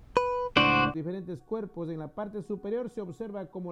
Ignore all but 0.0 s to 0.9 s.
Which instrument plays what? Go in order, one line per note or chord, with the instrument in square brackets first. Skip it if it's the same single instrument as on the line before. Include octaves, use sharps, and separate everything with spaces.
[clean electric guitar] B4
[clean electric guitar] C#2 A2 D4 [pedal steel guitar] F#4 C5 D5